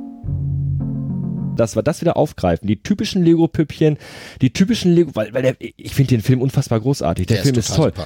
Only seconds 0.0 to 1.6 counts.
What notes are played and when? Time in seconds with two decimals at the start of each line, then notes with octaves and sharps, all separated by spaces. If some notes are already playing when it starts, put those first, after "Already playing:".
Already playing: A#3 C#4
0.24 F#1 F2 C#3
0.80 F#1 F2 C#3 A3 C4
0.95 A3 C4
1.09 F#3 A#3
1.23 F3 A3
1.38 C#3 F#3 A#3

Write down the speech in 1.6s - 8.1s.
dass wir das wieder aufgreifen. Die typischen Lego-Püppchen, die typischen Lego, weil, weil der, ich finde den Film unfassbar großartig. Der, Film ist, total toll.